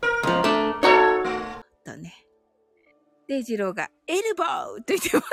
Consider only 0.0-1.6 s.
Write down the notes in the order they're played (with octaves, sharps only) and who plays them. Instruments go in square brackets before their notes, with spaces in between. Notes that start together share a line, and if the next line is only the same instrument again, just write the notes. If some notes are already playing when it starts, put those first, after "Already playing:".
[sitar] A#4
[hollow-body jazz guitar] C#2 F3
A3 D4
[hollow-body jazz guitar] D#4 F#4 A#5 [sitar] A4 B4 C#5
[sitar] A3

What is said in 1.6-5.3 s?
とね。デイジローが、エルボーと言って